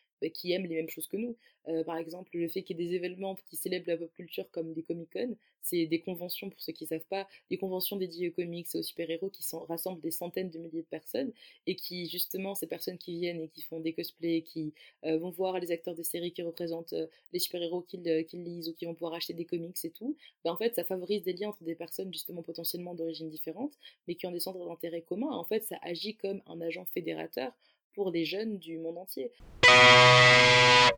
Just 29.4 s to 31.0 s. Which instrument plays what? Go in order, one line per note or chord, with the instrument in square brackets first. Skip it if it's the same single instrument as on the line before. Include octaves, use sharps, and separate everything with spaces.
[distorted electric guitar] B4 D#5